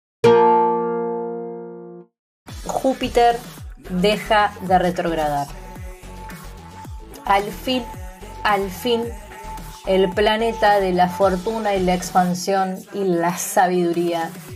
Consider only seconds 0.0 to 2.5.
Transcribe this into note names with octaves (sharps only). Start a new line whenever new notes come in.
F3 A#3 A#4